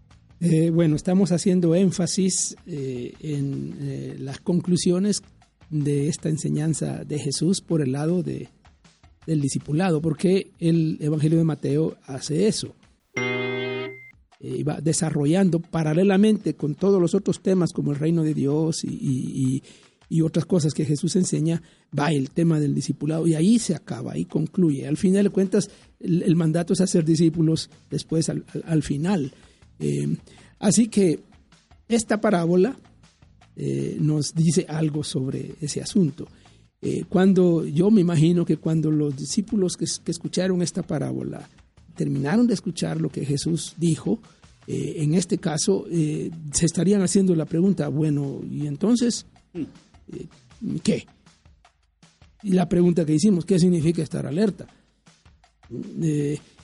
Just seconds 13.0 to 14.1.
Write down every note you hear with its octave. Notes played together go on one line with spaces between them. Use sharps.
B2 D#4 G4 C7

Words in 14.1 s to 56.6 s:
Eh, va desarrollando paralelamente con todos los otros temas como el reino de Dios y, y- otras cosas que Jesús enseña, va el tema del discipulado y ahí se acaba, ahí concluye. Al final de cuentas, el, mandato es hacer discípulos después al, al- al final. Eh, así que esta parábola eh, nos dice algo sobre ese asunto. Eh, cuando yo me imagino que cuando los discípulos que, escucharon esta parábola terminaron de escuchar lo que Jesús dijo, eh, en este caso eh, se estarían haciendo la pregunta, bueno, ¿y entonces qué? Y la pregunta que hicimos, ¿qué significa estar alerta? Y,